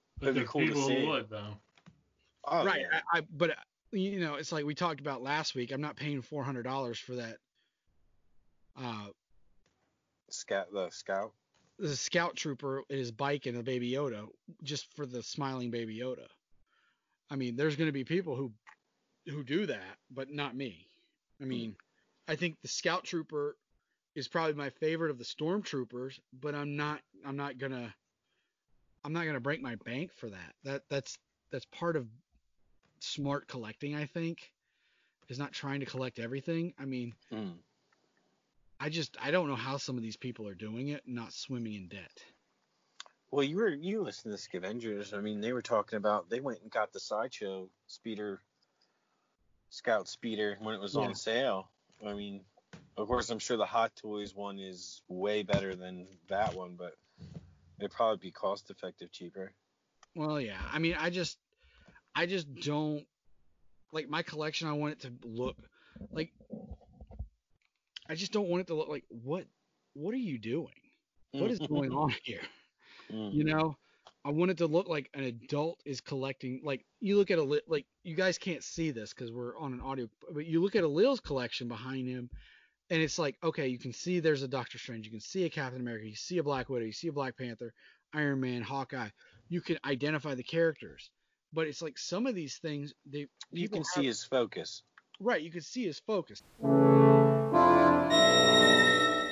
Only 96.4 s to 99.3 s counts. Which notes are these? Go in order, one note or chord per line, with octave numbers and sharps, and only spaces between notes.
C#3 E3 A3
F2 C3 D4 E4 F4
B1 G2 E5 A#6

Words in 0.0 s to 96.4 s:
But It'd be there's cool to people see. who would though. oh, right. yeah. I, I, but uh, you know, it's like we talked about last week. I'm not paying four hundred dollars for that. Uh, Scout, the scout. the scout trooper, his bike, and a baby Yoda, just for the smiling baby Yoda. I mean, there's going to be people who who do that, but not me. I mean, I think the scout trooper is probably my favorite of the stormtroopers, but I'm not I'm not gonna I'm not gonna break my bank for that. That that's that's part of smart collecting, I think, is not trying to collect everything. I mean, Mm. I just I don't know how some of these people are doing it, not swimming in debt. Well, you were you listened to the Scavengers. I mean, they were talking about they went and got the sideshow speeder, Scout speeder when it was Yeah. on sale. I mean, of course, I'm sure the Hot Toys one is way better than that one, but it'd probably be cost effective cheaper. Well, yeah. I mean, I just, I just don't like my collection. I want it to look like. I just don't want it to look like what. What are you doing? What is going on here? Mm. You know, I want it to look like an adult is collecting. Like you look at a li- like you guys can't see this because we're on an audio, but you look at a Lil's collection behind him, and it's like okay, you can see there's a Doctor Strange, you can see a Captain America, you see a Black Widow, you see a Black Panther, Iron Man, Hawkeye. You can identify the characters, but it's like some of these things they You can see his focus. Right, you can see his focus.